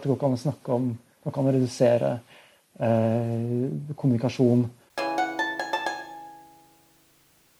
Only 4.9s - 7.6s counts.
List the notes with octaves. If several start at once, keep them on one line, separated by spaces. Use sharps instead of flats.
C#3 E3 G#5
F#5
A5
G#5
A5
G#5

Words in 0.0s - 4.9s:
Det går ikke an å snakke om Man kan redusere eh, kommunikasjon